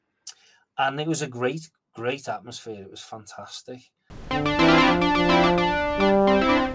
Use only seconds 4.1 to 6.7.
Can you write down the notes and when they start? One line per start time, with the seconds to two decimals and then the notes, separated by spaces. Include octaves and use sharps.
4.31 D3 C4
4.46 D4
4.59 E3 C4 E4
4.68 D4 F4
4.78 C4 E4
4.88 F3 D4
5.01 D4
5.15 F3 D4
5.29 C4 E4
5.44 D4
5.58 D4
5.99 G3 D4
6.27 C4
6.41 E4
6.49 D4
6.57 C4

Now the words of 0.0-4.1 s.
and it was a great, great atmosphere. It was fantastic.